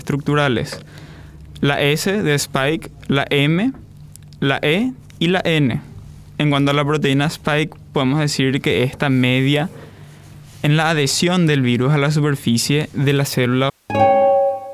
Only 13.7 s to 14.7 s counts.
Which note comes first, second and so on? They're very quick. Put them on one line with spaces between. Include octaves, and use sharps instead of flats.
G#5 C#5 G5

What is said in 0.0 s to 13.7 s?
estructurales. La S de Spike, la M, la E y la N. En cuanto a la proteína Spike, podemos decir que esta media en la adhesión del virus a la superficie de la célula